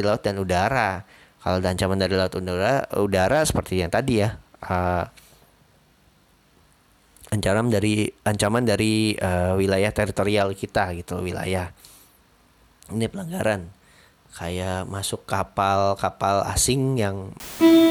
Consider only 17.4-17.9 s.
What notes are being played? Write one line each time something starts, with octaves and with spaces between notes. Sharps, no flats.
E4